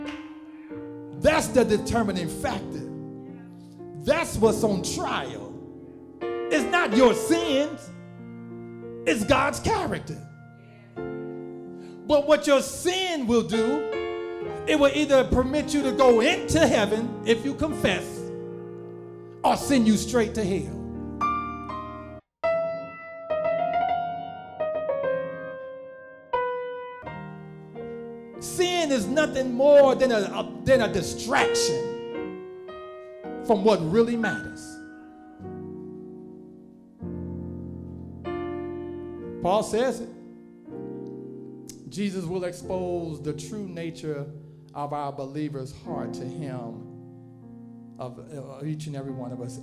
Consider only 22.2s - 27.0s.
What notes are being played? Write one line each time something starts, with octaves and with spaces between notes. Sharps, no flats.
E5
D#5
E5
F5
F5
F#5
F5
D#5
D#5
C#5
C5
B4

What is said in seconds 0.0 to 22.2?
That's the determining factor. That's what's on trial. It's not your sins, it's God's character. But what your sin will do, it will either permit you to go into heaven if you confess or send you straight to hell.